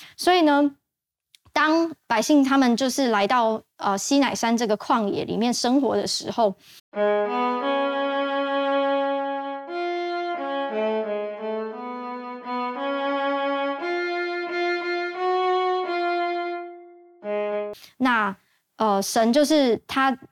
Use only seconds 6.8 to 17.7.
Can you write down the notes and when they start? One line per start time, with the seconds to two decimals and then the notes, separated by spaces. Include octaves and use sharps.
6.95 G#3
7.28 B3
7.63 C#4
9.69 F4
10.37 C#4
10.72 A3
11.06 G#3
11.41 A3
11.74 B3
12.44 B3
12.78 C#4
13.81 F4
14.50 F4
14.83 F4
15.17 F#4
15.86 F4
17.24 G#3